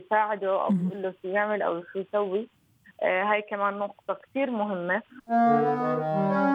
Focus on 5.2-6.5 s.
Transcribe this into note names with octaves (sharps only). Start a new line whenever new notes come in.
A#3
D3
B3
D#3
D#3
G3
C#4